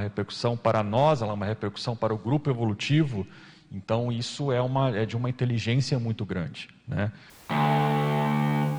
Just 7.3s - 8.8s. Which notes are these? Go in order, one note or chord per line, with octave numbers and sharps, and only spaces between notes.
D2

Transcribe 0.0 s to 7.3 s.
repercussão para nós, ela é uma repercussão para o grupo evolutivo. Então isso é, uma, é de uma inteligência muito grande, né?